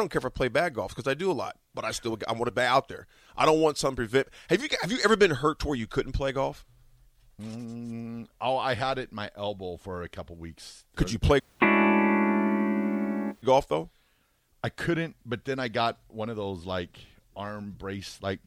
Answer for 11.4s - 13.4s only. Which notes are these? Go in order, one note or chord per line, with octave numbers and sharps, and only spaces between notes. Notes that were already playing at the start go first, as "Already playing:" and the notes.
G#3 A3 C#4 D4 E4 F#4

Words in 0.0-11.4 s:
don't care if I play bad golf because I do a lot, but I still I want to be out there. I don't want some prevent. Have you have you ever been hurt to where you couldn't play golf? Mm, oh, I had it in my elbow for a couple weeks. Could you play